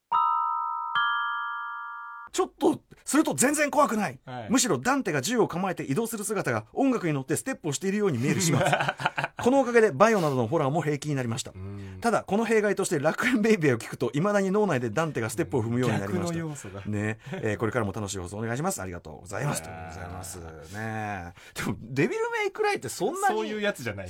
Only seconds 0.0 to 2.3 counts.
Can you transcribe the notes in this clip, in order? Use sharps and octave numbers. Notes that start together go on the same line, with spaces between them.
A#5 B5 D#6 E6
D6 F6 G#6 G7